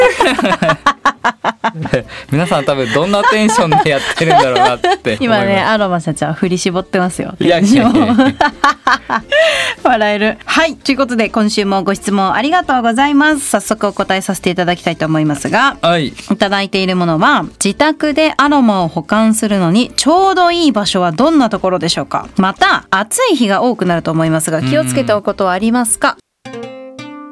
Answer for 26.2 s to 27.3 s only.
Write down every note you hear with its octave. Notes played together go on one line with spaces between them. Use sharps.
C4
A#3
C4
D4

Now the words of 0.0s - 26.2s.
皆さん多分どんなテンションでやってるんだろうなって今ねアロマ社長は振り絞ってますよ。いやいやいやいや笑える。はい。ということで今週もご質問ありがとうございます。早速お答えさせていただきたいと思いますがはい。いただいているものは自宅でアロマを保管するのにちょうどいい場所はどんなところでしょうか？また暑い日が多くなると思いますが気をつけておくことはありますか？